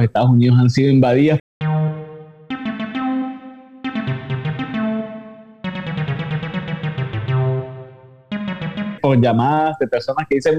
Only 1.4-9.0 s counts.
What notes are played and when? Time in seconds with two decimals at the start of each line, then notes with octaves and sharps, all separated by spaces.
1.61 D#3
2.50 C4
2.65 A3
2.80 A3
2.95 C4
3.84 C4
3.95 A3
4.07 C3
4.30 C3
4.45 D#3
4.59 C4
4.74 A3
5.64 F#3
5.75 F#3
5.86 E3
5.97 D#3
6.08 C#3
6.19 E3
6.31 D#3
6.43 E3
6.54 F#3
6.68 E3
6.83 D#3
6.98 C3
7.13 A2
7.28 C3
8.32 G#3
8.48 F#3
8.61 E3
8.77 G#3